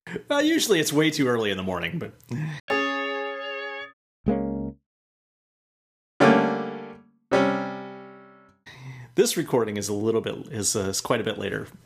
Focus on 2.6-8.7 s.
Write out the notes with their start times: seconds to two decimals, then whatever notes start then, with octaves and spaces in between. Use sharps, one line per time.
2.70 C#4 G#4 C#5 D#6 A6
4.26 C#2 G#3 A#3 C#4
6.20 D3 G3 A3 A#3 C#4
7.31 C3 G3 C#4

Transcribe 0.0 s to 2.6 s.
Well, usually it's way too early in the morning, but